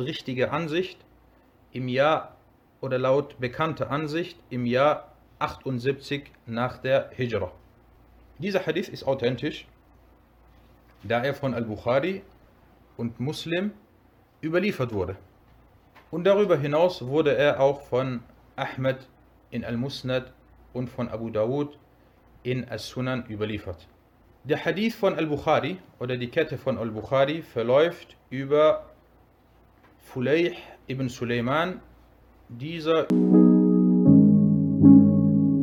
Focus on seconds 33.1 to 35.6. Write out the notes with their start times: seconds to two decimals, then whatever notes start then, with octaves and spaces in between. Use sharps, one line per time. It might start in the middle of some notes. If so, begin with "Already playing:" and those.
Already playing: F#3 B3 D#4 G#4
33.31 F#3 B3 D#4 G#4
34.06 G2 D#3 G#3 C#4
34.80 G2 D#3 G#3 C#4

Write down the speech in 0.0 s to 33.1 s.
richtiger Ansicht im Jahr oder laut bekannter Ansicht im Jahr 78 nach der Hijra. Dieser Hadith ist authentisch, da er von Al-Bukhari und Muslim überliefert wurde. Und darüber hinaus wurde er auch von Ahmed in Al-Musnad und von Abu Dawud in As-Sunan überliefert. Der Hadith von Al-Bukhari oder die Kette von Al-Bukhari verläuft über Fulayh ibn Suleiman, dieser